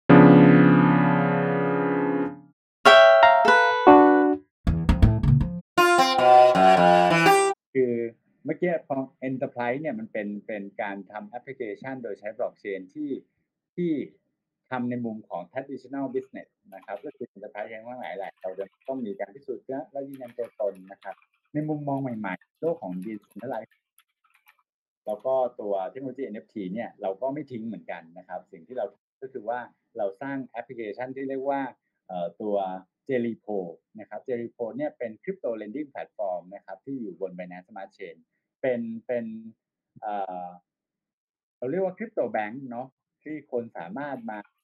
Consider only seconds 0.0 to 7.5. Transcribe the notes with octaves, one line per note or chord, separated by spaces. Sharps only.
C#3 F3 B3 D4
C#5 E5 G5 F6
F5 A#5
A4 B4
D4 F#4
E2
F2
A2
A#2 C#3
F3
F4
C4
B2
F#2
F2
E3
G4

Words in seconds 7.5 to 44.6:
คือเมื่อกี้พอ Enterprise เนี่ยมันเป็นเป็นการทำแอปพลิเคชัน โดยใช้บล็อกเชนที่ ที่ ทำในมุมของ traditional business นะครับก็คือ Enterprise ทั้งหลายแหละเราจะต้องมีการพิสูจน์และยืนยันตัวตนนะครับ ในมุมมองใหม่ๆ โลกของ Decentralized แล้วก็ตัวเทคโนโลยี NFT เนี่ยเราก็ไม่ทิ้งเหมือนกันนะครับ สิ่งที่เรา ก็คือว่าเราสร้างแอปพลิเคชันที่เรียกว่าตัว j e l l y p o นะครับ j e l l y p o เนี่ยเป็น crypto lending platform นะครับที่อยู่บน Binance Smart Chain เป็นเป็น เราเรียกว่า crypto bank เนาะ ที่คนสามารถมา